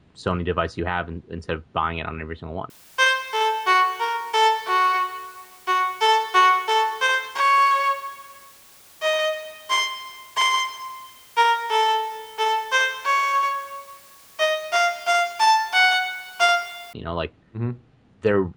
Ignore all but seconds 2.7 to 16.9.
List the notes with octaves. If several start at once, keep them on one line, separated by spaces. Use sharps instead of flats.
C5
A4
F#4
A#4
A4
F#4
F#4
A4
F#4
A4
C5
C#5
D#5
C6
C6
A#4
A4
A4
C5
C#5
D#5
F5
F5
A5
F#5
F5